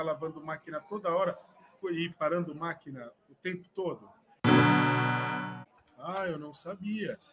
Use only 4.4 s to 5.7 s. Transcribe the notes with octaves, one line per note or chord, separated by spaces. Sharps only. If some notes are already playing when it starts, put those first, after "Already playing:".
B2 D3 F#3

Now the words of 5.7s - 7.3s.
Ah, eu não sabia.